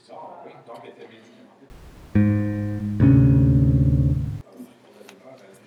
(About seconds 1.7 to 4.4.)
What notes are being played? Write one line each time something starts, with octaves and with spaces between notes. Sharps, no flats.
G#2
D2 G#2 C3 C#4